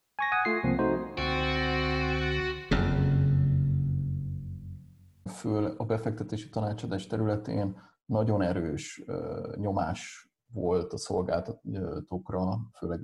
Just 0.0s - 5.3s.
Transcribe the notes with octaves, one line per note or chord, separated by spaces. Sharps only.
G#5 C#6 A#6
F#5 G#5 D#6
A3 F4 C7
C2 F3 A#3 C4
A3 D#4 F#4 C5
C#2 D3 C4 F#4
F#1 F2 C#3